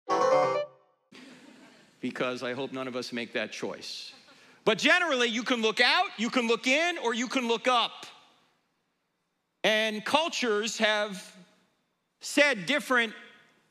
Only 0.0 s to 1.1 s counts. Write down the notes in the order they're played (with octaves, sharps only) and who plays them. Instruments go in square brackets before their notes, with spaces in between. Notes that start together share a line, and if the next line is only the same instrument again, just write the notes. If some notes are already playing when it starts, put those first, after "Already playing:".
[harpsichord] F#3 A3 [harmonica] E4 G4 B4
[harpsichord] A3 C4
[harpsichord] D3 F#3 [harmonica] C5
[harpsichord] C3 E3
[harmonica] D5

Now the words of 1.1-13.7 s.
because I hope none of us make that choice. But generally, you can look out, you can look in, or you can look up. And cultures have said different